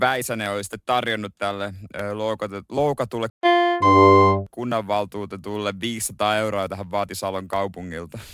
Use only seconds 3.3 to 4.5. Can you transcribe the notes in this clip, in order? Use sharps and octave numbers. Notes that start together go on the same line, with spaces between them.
F4
G2 C6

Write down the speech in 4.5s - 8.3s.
kunnanvaltuutetulle 500 euroa, jota hän vaati Salon kaupungilta.